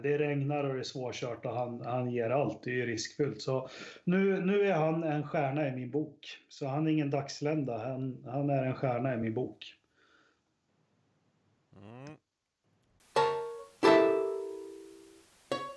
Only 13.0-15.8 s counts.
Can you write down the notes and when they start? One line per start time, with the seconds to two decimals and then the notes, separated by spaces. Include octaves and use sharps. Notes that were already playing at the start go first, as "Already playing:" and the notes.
13.16 A#4 C#5 A5
13.83 E4 G4 A4 A#4 E5
15.52 C#5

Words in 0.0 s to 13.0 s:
Det regnar och det är svårkört och han, han ger allt. Det är ju riskfyllt. Så nu, nu är han en stjärna i min bok. Så han är ingen dagslända. Han, han är en stjärna i min bok. Mm.